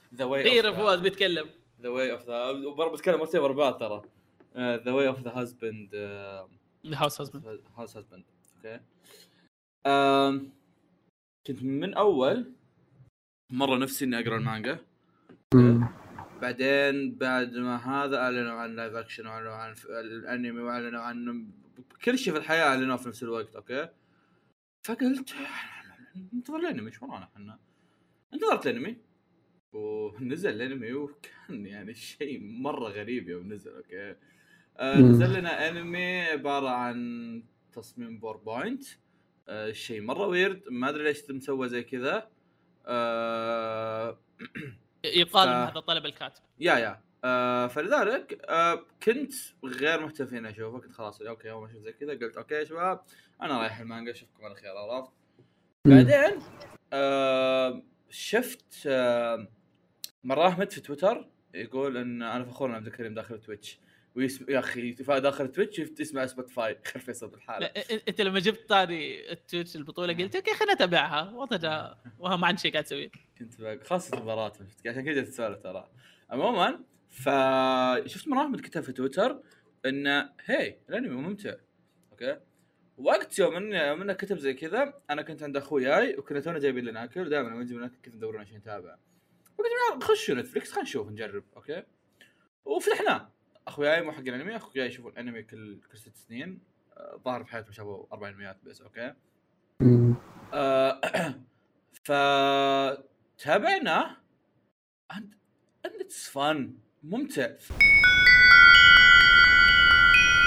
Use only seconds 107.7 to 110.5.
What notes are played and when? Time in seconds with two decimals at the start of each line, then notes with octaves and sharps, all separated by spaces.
107.81 C#7
108.04 F#6
108.27 B6
108.51 F6
108.75 F#7
108.97 F6
109.21 B6
109.44 F6
109.68 F#7
109.91 F6
110.14 D#7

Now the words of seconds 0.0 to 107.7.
The Way غير فواز بيتكلم. The Way of the بتكلم مرتين ورا بعض ترى. The Way of the husband house husband house husband okay كنت من أول مرة نفسي إني أقرأ المانجا. بعدين بعد ما هذا أعلنوا عن live action وأعلنوا عن الأنمي وأعلنوا عن كل شيء في الحياة أعلنوه في نفس الوقت okay؟ فقلت ننتظر الأنمي إيش ورانا إحنا؟ انتظرت الأنمي. ونزل الأنمي وكان يعني شيء مرة غريب يوم نزل okay؟ آه. نزل لنا أنمي عبارة عن تصميم PowerPoint. آه شيء. مرة weird ما أدري ليش مسوى زي كذا. آه يقال ف- هذا طلب الكاتب. يا يا. آه فلذلك آه كنت غير مهتم اني أشوفه. كنت خلاص okay ما أشوف زي كذا قلت okay يا شباب أنا رايح المانجا أشوفكم على خير عرفت. بعدين آه شفت آه مرة أحمد في تويتر يقول إن أنا فخور ان عبد الكريم داخل Twitch. ويسم... يا أخي داخل Twitch يسمع Spotify خير فيصل بالحاله أنت لما جبت طاري ال Twitch البطولة قلت okay خليني أتابعها. وضع وها ما عندي شيء قاعد اسويه كنت خاصة المباراة عشان كذا تسولف ترى. عموما فشفت مرة أحمد كتب في تويتر إنه هي الأنمي ممتع. okay؟ وقت يوم إنه يوم إنه كتب زي كذا أنا كنت عند اخوياي وكنا تونا جايبين لنا أكل دائما لما نجي من ناكل كذا ندورون عشان نتابع. فقلت خشوا Netflix خلينا نشوف نجرب. okay؟ وفتحناه. أخوياي مو حق الأنمي أخوياي يشوفون الأنمي كل كل ست سنين آه، ظاهر بحياتهم شافوا أربع انميات بس okay. آه، فتابعناه and and it's fun ممتع